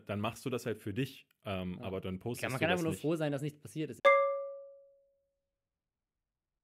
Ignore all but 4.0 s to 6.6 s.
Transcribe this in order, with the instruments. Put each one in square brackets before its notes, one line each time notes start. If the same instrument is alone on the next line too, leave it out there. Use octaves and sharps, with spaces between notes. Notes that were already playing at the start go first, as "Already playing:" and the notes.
[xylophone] C#5 D6 C7